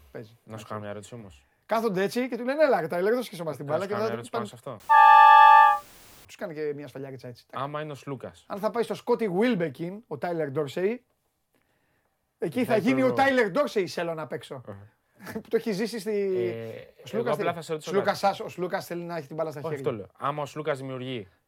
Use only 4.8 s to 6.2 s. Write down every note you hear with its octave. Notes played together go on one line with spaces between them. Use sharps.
D5 G#5 A5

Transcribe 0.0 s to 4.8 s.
παίζει. Να σου κάνω μια ερώτηση όμως. Κάθονται έτσι και του λένε Έλα, Τάιλερ, δώσε και σε εμάς την Να μπάλα. σου Και κάνω μετά ερώτηση πάνω σε αυτό.